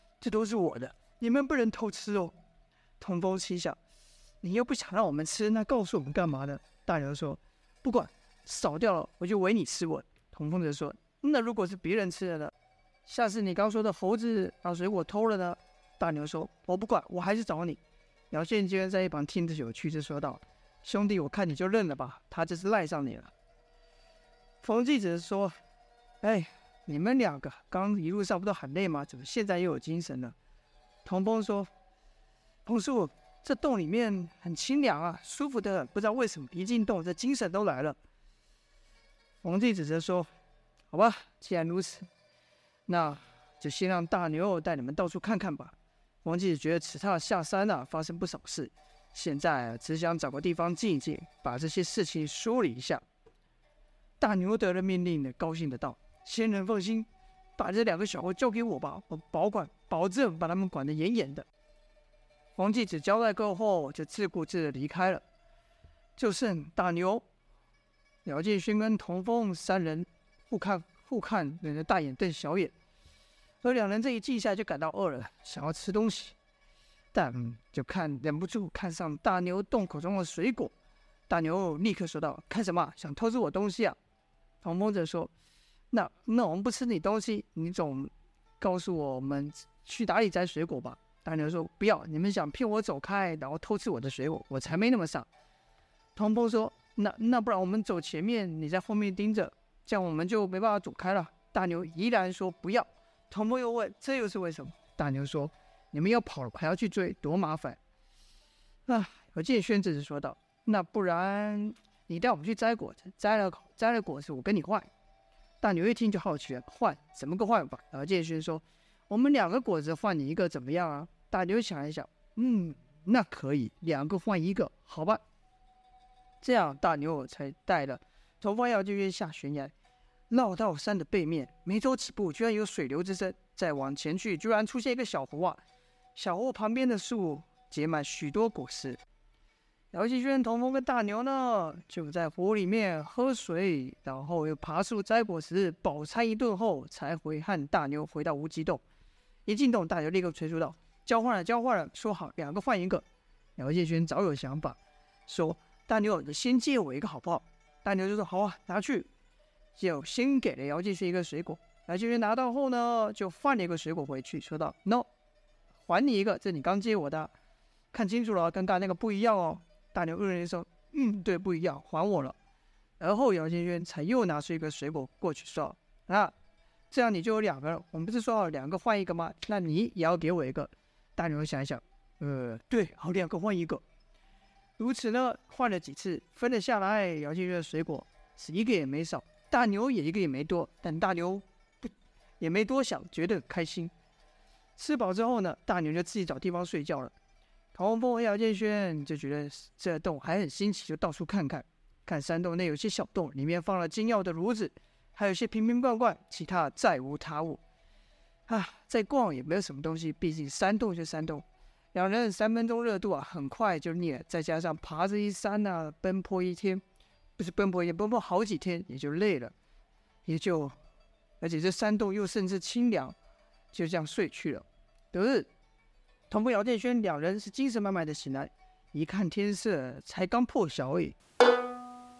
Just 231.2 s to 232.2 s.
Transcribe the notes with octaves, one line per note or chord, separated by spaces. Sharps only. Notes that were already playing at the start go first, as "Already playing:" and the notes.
B3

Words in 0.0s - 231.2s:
：“这都是我的，你们不能偷吃哦。”童风心想：“你又不想让我们吃，那告诉我们干嘛呢？”大牛说：“不管，少掉了我就唯你吃我。”童风则说：“那如果是别人吃了呢？”下次你刚说的猴子把水果偷了呢？大牛说：“我不管，我还是找你。”姚建军在一旁听着有趣，就说道：“兄弟，我看你就认了吧，他这是赖上你了。”冯继子说：“哎，你们两个刚一路上不都很累吗？怎么现在又有精神了？”童风说：“彭叔，这洞里面很清凉啊，舒服的很，不知道为什么一进洞这精神都来了。”王继子则说：“好吧，既然如此。”那就先让大牛带你们到处看看吧。王继子觉得此趟下山啊，发生不少事，现在只想找个地方静一静，把这些事情梳理一下。大牛得了命令的，高兴的道：“仙人放心，把这两个小孩交给我吧，我保管，保证把他们管得严严的。”王继子交代过后，就自顾自的离开了，就剩大牛、廖继勋跟童风三人互看。互看，忍着大眼瞪小眼，而两人这一记下就感到饿了，想要吃东西，但就看忍不住看上大牛洞口中的水果。大牛立刻说道：“看什么？想偷吃我东西啊？”童风则说：“那那我们不吃你东西，你总告诉我们去哪里摘水果吧。”大牛说：“不要，你们想骗我走开，然后偷吃我的水果，我才没那么傻。”童风说：“那那不然我们走前面，你在后面盯着。”这样我们就没办法走开了。大牛依然说不要。童风又问：“这又是为什么？”大牛说：“你们要跑了，还要去追，多麻烦。”啊，姚建轩只是说道：“那不然你带我们去摘果子，摘了摘了果子，我跟你换。”大牛一听就好奇了：“换怎么个换法？”姚建轩说：“我们两个果子换你一个，怎么样啊？”大牛想一想：“嗯，那可以，两个换一个，好吧？”这样大牛才带了。童风、姚建轩下悬崖，绕到山的背面，没走几步，居然有水流之声。再往前去，居然出现一个小湖啊！小湖旁边的树结满许多果实。姚继轩、童风跟大牛呢，就在湖里面喝水，然后又爬树摘果实，饱餐一顿后，才回和大牛回到无极洞。一进洞，大牛立刻催促道：“交换了，交换了，说好两个换一个。”姚建轩早有想法，说：“大牛，你先借我一个好不好？”大牛就说：“好啊，拿去。”就先给了姚建轩一个水果。姚建轩拿到后呢，就换了一个水果回去，说道：“No，还你一个，这你刚借我的，看清楚了，跟刚刚那个不一样哦。”大牛愕然一声：“嗯，对，不一样，还我了。”而后姚建轩才又拿出一个水果过去说：“啊，这样你就有两个了。我们不是说好两个换一个吗？那你也要给我一个。”大牛想一想：“呃，对，好，两个换一个。”如此呢，换了几次，分了下来。姚建轩的水果是一个也没少，大牛也一个也没多。但大牛不也没多想，觉得开心。吃饱之后呢，大牛就自己找地方睡觉了。唐洪峰和姚建轩就觉得这洞还很新奇，就到处看看。看山洞内有些小洞，里面放了金钥的炉子，还有些瓶瓶罐罐，其他再无他物。啊，再逛也没有什么东西，毕竟山洞就山洞。两人三分钟热度啊，很快就腻了。再加上爬着一山呐、啊，奔波一天，不是奔波一天，奔波好几天，也就累了，也就，而且这山洞又甚至清凉，就这样睡去了。得日。童风、姚建轩两人是精神满满的醒来，一看天色才刚破晓而已。